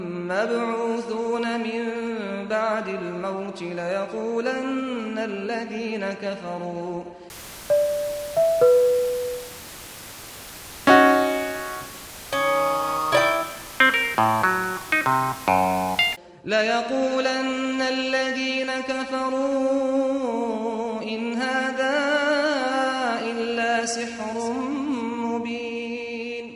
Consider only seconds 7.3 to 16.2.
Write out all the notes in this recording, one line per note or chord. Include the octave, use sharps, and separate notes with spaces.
D5
E5
B4
C#4 D#4 F#4
D#3 C#4 C#5 D#6
E4 D5 G5
C4
A#4
A2
F#3
D#4
C3
F#2
F5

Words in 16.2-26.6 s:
ليقولن الذين كفروا إن هذا إلا سحر